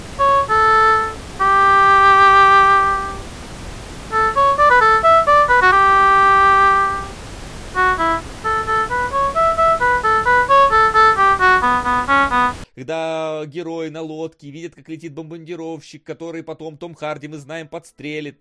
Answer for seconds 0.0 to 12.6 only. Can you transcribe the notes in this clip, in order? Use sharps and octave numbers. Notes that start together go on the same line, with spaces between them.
C#5
A4
G4
A4
C#5
D5
B4
A4
E5
D5
B4
F#4
G4
F#4
E4
A4
A4
B4
C#5
E5
E5
B4
A4
B4
C#5
A4
A4
G4
F#4
B3
B3
C#4
B3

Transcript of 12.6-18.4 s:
Когда герой на лодке видит, как летит бомбардировщик, который потом Том Харди, мы знаем, подстрелит.